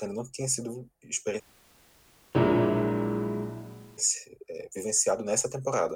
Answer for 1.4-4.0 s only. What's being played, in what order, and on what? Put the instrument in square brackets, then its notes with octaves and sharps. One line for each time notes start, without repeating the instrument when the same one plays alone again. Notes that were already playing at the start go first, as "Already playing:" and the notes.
[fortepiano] A#1 A#2 [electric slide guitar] F#3 G#3 E4